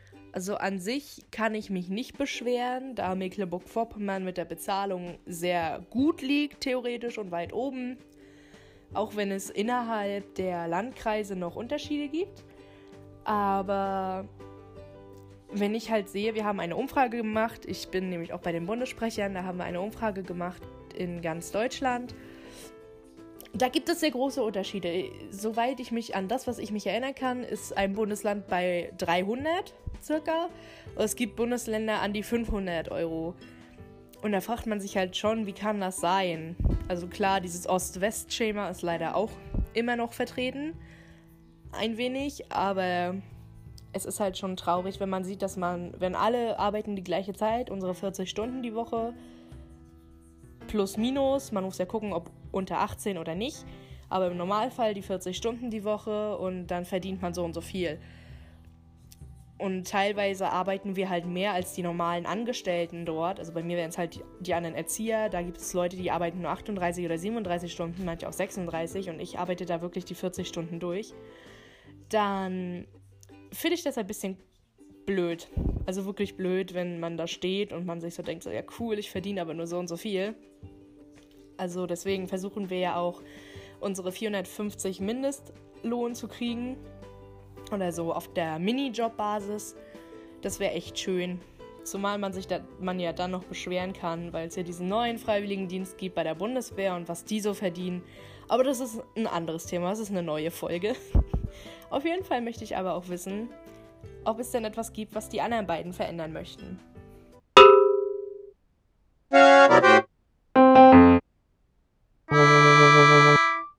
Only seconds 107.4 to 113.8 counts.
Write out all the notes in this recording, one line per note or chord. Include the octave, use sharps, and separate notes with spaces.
G4 G#4 C5 B5 D#6 E6
C#4 F#4 C#5 F5
C3 F#3 B3 E4 A#4 D5
A2 F#4 G4 C5 G5
C4
C4
F2
D3 E4 D6